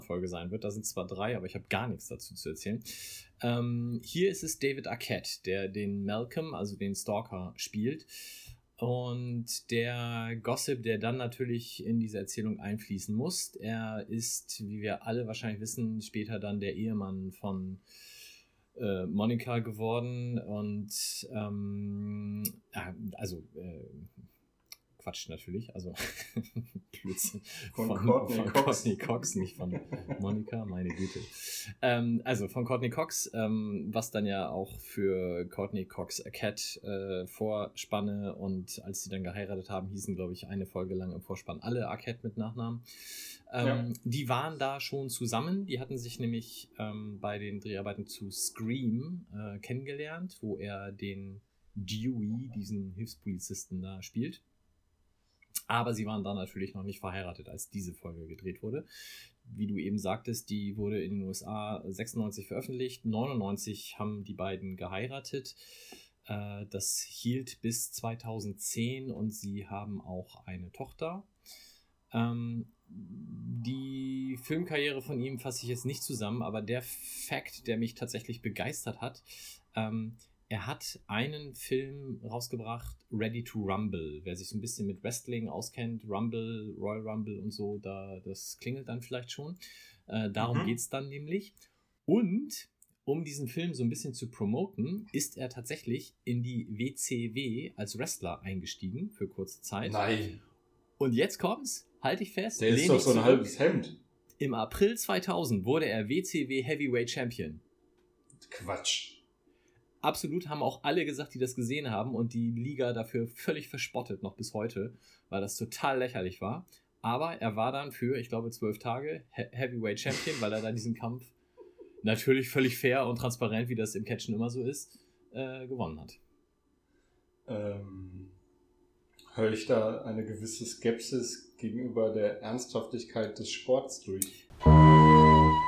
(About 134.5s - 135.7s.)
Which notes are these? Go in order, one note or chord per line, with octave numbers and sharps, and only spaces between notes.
D#2 B5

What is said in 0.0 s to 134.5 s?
Folge sein wird. Da sind zwar drei, aber ich habe gar nichts dazu zu erzählen. Ähm, hier ist es David Arquette, der den Malcolm, also den Stalker, spielt. Und der Gossip, der dann natürlich in diese Erzählung einfließen muss, er ist, wie wir alle wahrscheinlich wissen, später dann der Ehemann von äh, Monika geworden. Und ähm, also äh, Quatsch natürlich, also Blödsinn. Von Courtney Cox. Courtney Cox, nicht von Monika, meine Güte. Ähm, also von Courtney Cox, ähm, was dann ja auch für Courtney Cox a Cat äh, Vorspanne und als sie dann geheiratet haben, hießen, glaube ich, eine Folge lang im Vorspann alle Arquette mit Nachnamen. Ähm, Ja. Die waren da schon zusammen. Die hatten sich nämlich ähm, bei den Dreharbeiten zu Scream äh, kennengelernt, wo er den Dewey, diesen Hilfspolizisten, da spielt. Aber sie waren dann natürlich noch nicht verheiratet, als diese Folge gedreht wurde. Wie du eben sagtest, die wurde in den USA 96 veröffentlicht. 99 haben die beiden geheiratet. Äh, Das hielt bis 2010 und sie haben auch eine Tochter. Ähm, die Filmkarriere von ihm fasse ich jetzt nicht zusammen, aber der Fact, der mich tatsächlich begeistert hat, ähm, er hat einen Film rausgebracht, Ready to Rumble. Wer sich so ein bisschen mit Wrestling auskennt, Rumble, Royal Rumble und so, da das klingelt dann vielleicht schon. Äh, darum Mhm. geht's dann nämlich. Und um diesen Film so ein bisschen zu promoten, ist er tatsächlich in die WCW als Wrestler eingestiegen für kurze Zeit. Nein, Und jetzt kommt's, halte ich fest. der ist doch so ein zurück. halbes Hemd. Im April 2000 wurde er WCW Heavyweight Champion. Quatsch. Absolut haben auch alle gesagt, die das gesehen haben und die Liga dafür völlig verspottet noch bis heute, weil das total lächerlich war. Aber er war dann für, ich glaube, zwölf Tage He Heavyweight Champion, weil er dann diesen Kampf natürlich völlig fair und transparent, wie das im Catchen immer so ist, äh, gewonnen hat. Ähm, höre ich da eine gewisse Skepsis gegenüber der Ernsthaftigkeit des Sports durch.